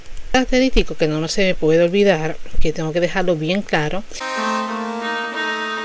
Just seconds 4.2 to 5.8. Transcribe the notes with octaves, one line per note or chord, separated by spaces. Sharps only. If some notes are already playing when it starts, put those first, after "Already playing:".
Already playing: C4 D#4
A3
A3 A#3
D#4
A3 D#4